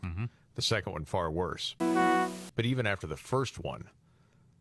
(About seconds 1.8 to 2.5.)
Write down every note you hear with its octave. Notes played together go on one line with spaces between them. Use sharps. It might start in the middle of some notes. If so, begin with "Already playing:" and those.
Already playing: F#3 B3 E4
F#4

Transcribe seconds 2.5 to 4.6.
But even after the first one,